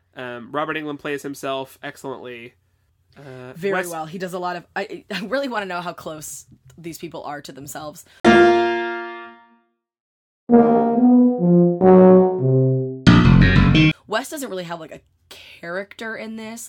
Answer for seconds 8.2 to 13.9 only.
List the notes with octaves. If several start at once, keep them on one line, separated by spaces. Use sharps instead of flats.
A#3 F4
A#3
B3
F3
F#3
C3
A#1
F1
F#2
F#1
D#3